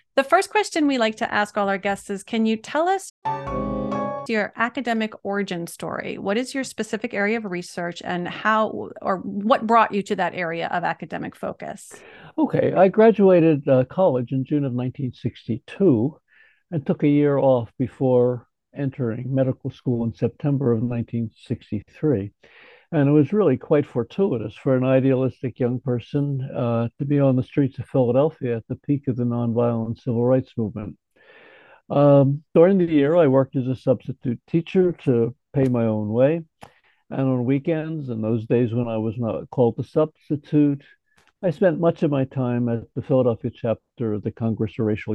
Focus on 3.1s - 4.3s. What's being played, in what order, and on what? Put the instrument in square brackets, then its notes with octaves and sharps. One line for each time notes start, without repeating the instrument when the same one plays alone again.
[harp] C#3 [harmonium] G4 [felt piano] A5
[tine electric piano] A1 [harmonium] G#2 C3 [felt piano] C#6
[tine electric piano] D5 G#5 [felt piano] C#6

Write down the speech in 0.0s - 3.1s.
The first question we like to ask all our guests is Can you tell us